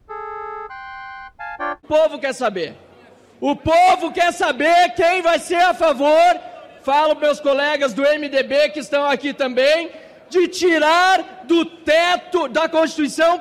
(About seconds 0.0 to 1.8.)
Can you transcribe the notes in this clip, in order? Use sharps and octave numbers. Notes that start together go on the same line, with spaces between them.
G#4 A4
G5 C6 F#6
F5 G#5 A5
D4 F4 C#5 D5 G5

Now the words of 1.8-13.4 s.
povo quer saber. O povo quer saber quem vai ser a favor, falo meus colegas do MDB que estão aqui também, de tirar do teto da Constituição,